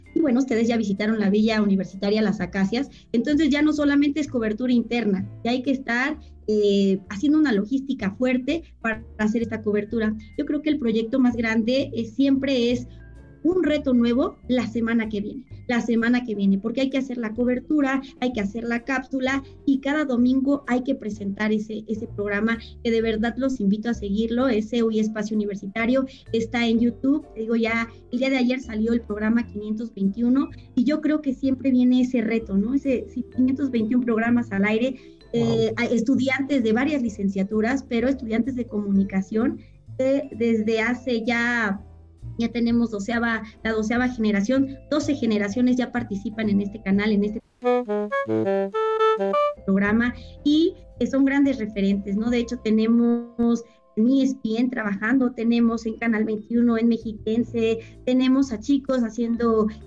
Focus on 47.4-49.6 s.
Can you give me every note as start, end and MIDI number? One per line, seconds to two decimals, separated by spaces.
47.65 47.79 59
47.88 48.05 56
48.12 48.22 73
48.28 48.43 45
48.45 48.65 55
48.74 48.97 69
48.99 49.13 69
49.20 49.29 55
49.33 49.48 74